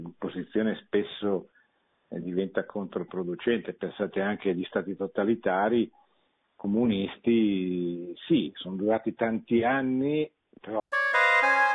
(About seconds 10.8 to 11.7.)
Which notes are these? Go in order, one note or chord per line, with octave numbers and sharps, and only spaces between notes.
C#5 D5
B4 C5 D#5 F5
C#4 C5 G#5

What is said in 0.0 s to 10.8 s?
l'imposizione spesso eh, diventa controproducente. Pensate anche agli stati totalitari comunisti, sì, sono durati tanti anni, però